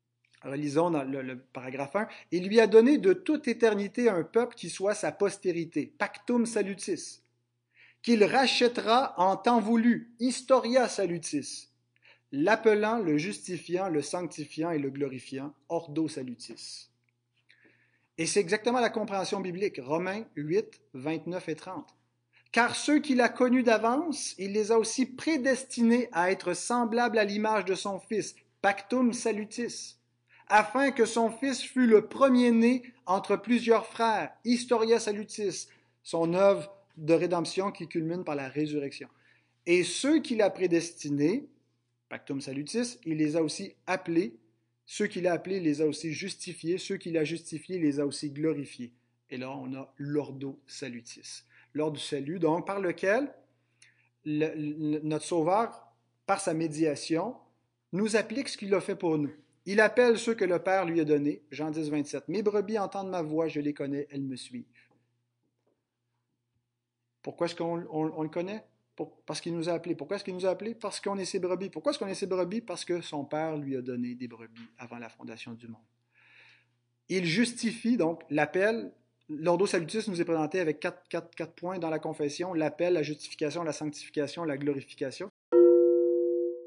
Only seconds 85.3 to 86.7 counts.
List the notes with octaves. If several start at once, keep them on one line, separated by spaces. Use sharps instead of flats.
F4 B4